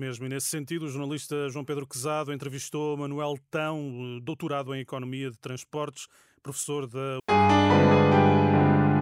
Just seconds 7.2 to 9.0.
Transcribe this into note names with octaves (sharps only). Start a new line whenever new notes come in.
G2 G#4 G#5
D4 D5
D3 F3 G#3 C4 B4 B5
G#4 G#5
G2 G4 G5
D3 F3 G#3 C4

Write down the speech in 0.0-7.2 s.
mesmo, e nesse sentido, o jornalista João Pedro Quezado entrevistou Manuel Tão, doutorado em Economia de Transportes, professor da